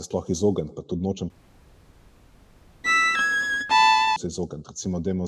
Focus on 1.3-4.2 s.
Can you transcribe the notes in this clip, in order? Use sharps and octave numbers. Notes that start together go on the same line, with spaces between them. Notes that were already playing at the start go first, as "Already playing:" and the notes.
E6 B6
G#6
A5 B5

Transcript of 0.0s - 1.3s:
sploh izogniti, pa tudi nočem